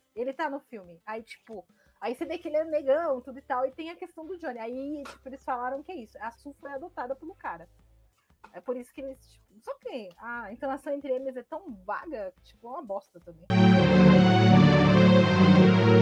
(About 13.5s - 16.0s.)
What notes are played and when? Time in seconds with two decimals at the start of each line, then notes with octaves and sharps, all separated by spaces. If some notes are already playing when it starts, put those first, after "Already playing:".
Already playing: A2 F#3 G5
13.74 D#2 D3 F#3 C5
14.09 A2 F#3 F#5
14.45 D#2 D3 F#3 D5
14.81 A2 F#3 C5
15.17 G2 D#3 F#3
15.53 A2 F#3 A#4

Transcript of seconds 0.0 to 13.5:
Ele tá no filme. Aí, tipo, aí você vê que ele é negão, tudo e tal, e tem a questão do Johnny. Aí, tipo, eles falaram que é isso. A Su foi adotada pelo cara. É por isso que eles. Tipo, só que a entonação entre eles é tão vaga, tipo, é uma bosta também.